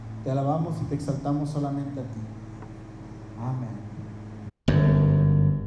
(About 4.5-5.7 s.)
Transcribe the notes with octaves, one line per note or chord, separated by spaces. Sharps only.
G1 F#2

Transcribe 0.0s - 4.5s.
Te alabamos y te exaltamos solamente a ti. Amén.